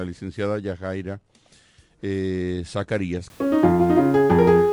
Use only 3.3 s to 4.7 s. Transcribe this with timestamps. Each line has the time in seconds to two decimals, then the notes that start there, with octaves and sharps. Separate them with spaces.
3.40 C#4
3.52 D#4
3.63 F2 F4
3.80 F4
3.90 D#4
3.96 C#3 F4
4.14 G#4
4.30 F2 G#4
4.38 A#4
4.47 G#4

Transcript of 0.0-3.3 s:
licenciada Yajaira eh, Zacarías,